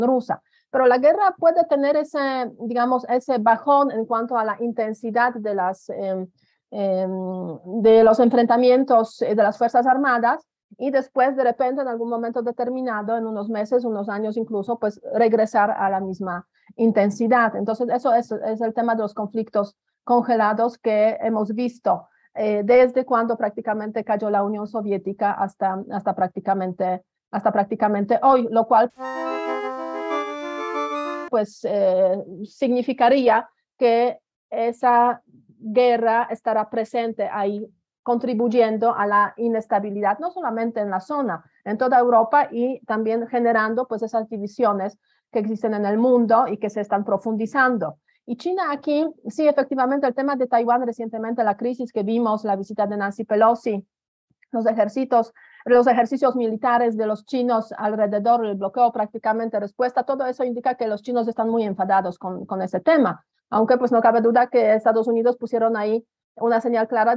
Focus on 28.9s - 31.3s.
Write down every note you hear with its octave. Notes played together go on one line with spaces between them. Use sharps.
C4 A#5
E4
G#4 E6
C4
C4
E4
G#4
D4 D6
D4
F4
A4
D4 D6
D4 D#6
F4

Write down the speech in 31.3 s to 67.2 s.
pues eh, significaría que esa guerra estará presente ahí contribuyendo a la inestabilidad, no solamente en la zona, en toda Europa y también generando pues esas divisiones que existen en el mundo y que se están profundizando. Y China aquí, sí, efectivamente, el tema de Taiwán recientemente, la crisis que vimos, la visita de Nancy Pelosi, los ejércitos, los ejercicios militares de los chinos alrededor, el bloqueo prácticamente respuesta, todo eso indica que los chinos están muy enfadados con, con ese tema, aunque pues no cabe duda que Estados Unidos pusieron ahí una señal clara